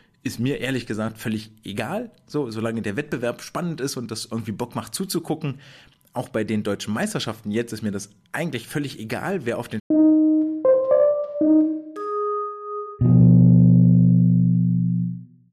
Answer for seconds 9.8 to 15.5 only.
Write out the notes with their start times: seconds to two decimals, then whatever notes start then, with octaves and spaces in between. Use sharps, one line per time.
9.90 D#4
10.65 C5
10.91 D5
11.41 D#4
11.96 G#4 D#6
13.01 B2 F3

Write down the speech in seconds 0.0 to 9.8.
ist mir ehrlich gesagt völlig egal. So, solange der Wettbewerb spannend ist und das irgendwie Bock macht zuzugucken, auch bei den deutschen Meisterschaften jetzt ist mir das eigentlich völlig egal, wer auf den